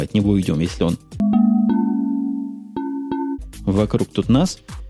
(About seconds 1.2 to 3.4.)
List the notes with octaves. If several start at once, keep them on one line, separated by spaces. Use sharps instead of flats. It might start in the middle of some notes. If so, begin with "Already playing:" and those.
Already playing: G#3
A#3
C#4
C#4
C#4